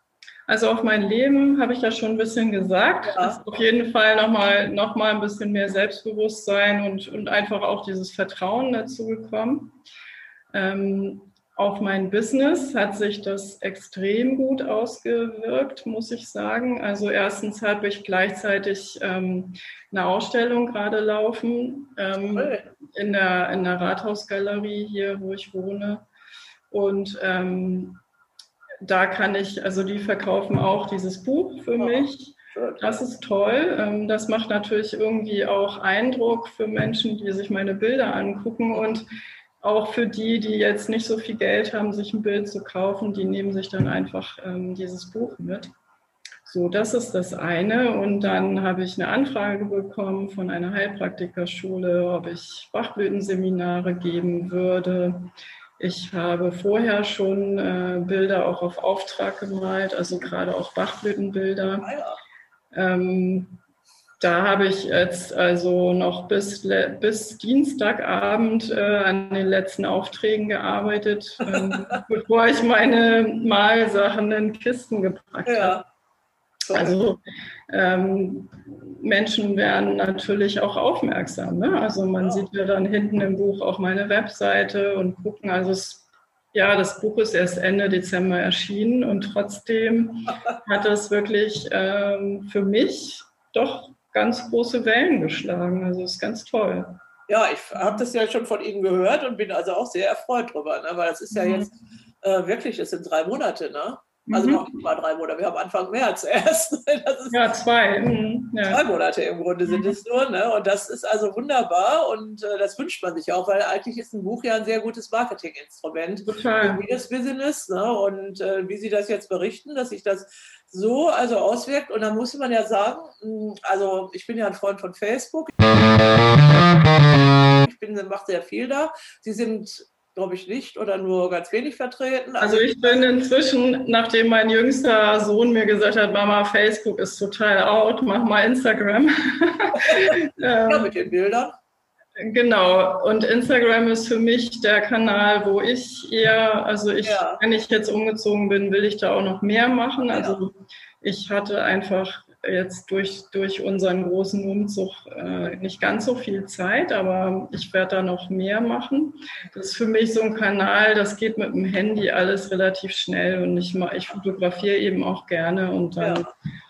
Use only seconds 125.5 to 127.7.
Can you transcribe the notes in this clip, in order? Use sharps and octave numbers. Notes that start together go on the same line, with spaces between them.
A2
G#2
A2
A2
A#2
D3
E3
F3
D#3
D3
C#3